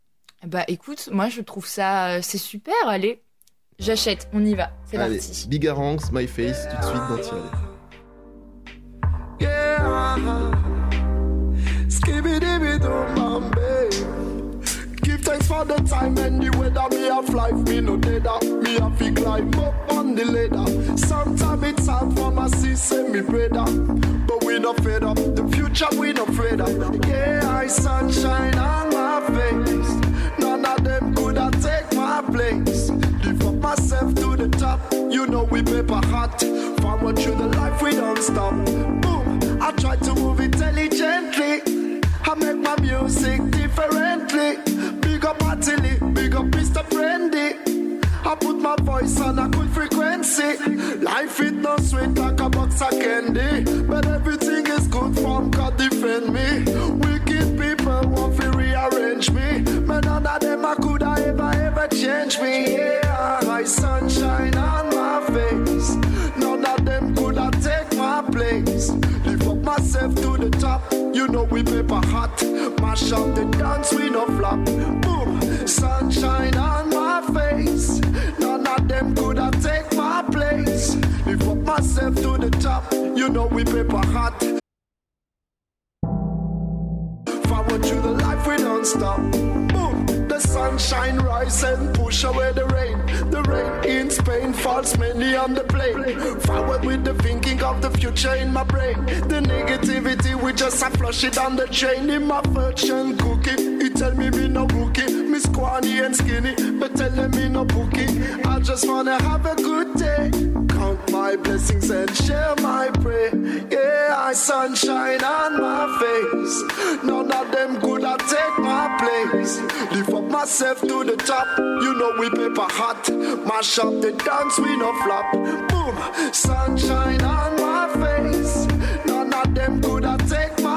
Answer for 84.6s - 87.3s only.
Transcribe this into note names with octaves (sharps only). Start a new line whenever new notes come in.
A#1 D#3 E3 G3